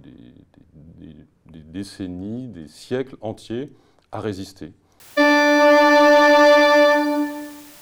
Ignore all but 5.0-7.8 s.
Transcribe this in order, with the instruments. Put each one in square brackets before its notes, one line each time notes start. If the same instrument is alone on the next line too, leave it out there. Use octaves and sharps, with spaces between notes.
[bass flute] D4 [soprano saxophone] D5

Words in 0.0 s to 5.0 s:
des, décennies, des siècles entiers à résister.